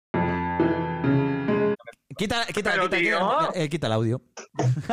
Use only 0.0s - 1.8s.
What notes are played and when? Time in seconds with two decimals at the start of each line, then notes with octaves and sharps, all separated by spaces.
0.14 F2
0.60 E3
1.04 C#3
1.48 G#3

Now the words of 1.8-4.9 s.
Quita, quita, Pero, quita, tío. quita, eh, quita el audio.